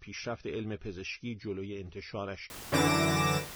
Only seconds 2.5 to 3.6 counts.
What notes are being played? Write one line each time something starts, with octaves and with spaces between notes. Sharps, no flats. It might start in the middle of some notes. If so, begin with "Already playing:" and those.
F#2 D3 E3 D6 A#6 E7